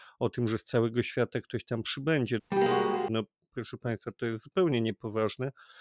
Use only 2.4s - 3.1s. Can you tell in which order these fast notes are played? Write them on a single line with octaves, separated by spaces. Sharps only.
G3 G4 A#3 G#3 F#4